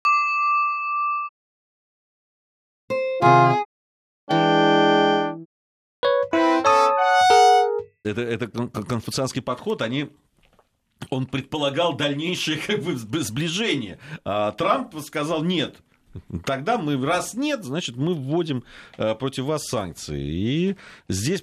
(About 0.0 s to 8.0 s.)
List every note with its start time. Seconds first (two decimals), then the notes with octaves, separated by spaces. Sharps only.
0.05 D6
2.90 C5
3.22 C3 D#3 F4 G#4
4.31 E3 G#3 D4 G5
6.03 B4 C#5
6.33 C4 E4 B4
6.65 B3 C#4 A4 C#5 A5 D#6
7.00 F#5
7.30 G#4 A#4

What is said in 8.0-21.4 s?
это, это конфуцианский подход, они он предполагал дальнейшее как бы, сближение. А Трамп сказал нет, Тогда мы, раз нет, значит, мы вводим э, против вас санкции. И здесь,